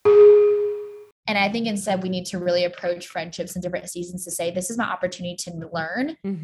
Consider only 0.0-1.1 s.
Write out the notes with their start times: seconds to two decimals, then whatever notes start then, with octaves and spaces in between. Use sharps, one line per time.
0.05 G#4